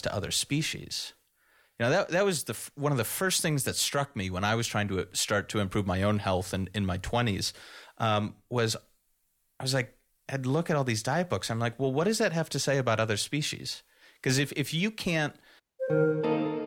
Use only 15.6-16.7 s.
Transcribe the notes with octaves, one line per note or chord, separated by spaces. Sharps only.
C5
D#3 A#4
A#3 D#4 A4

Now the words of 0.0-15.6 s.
to other species. You know that that was the one of the first things that struck me when I was trying to start to improve my own health in, in my twenties um, was I was like I'd look at all these diet books. I'm like, well, what does that have to say about other species? Because if if you can't,